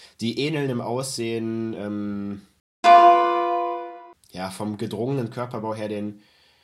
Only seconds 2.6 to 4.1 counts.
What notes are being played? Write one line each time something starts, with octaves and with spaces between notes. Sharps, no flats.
F4 B4 D6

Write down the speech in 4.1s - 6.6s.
ja, vom gedrungenen Körperbau her den